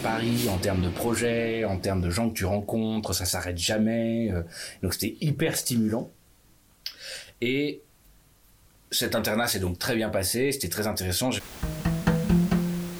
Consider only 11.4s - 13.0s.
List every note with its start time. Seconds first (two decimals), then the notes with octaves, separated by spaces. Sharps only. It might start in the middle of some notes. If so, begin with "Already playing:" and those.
11.63 D#3
11.85 E3
12.07 E3
12.29 F3
12.51 F3